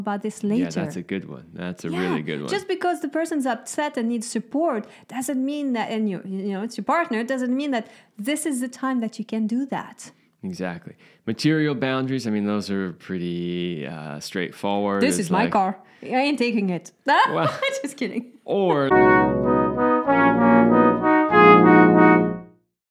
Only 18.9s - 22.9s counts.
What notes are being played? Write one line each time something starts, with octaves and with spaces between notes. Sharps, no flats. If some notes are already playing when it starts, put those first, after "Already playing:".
Already playing: C#2 B2 F#3 D#4 F#4
B3 D#4
B3 D#4
A#1 A#2 F#3 A#3 C#4
A#3 C#4
B3 D#4
D#4 F#4
A#1 G#2 F3 F4 G#4
D#4 F#4
D#4 F#4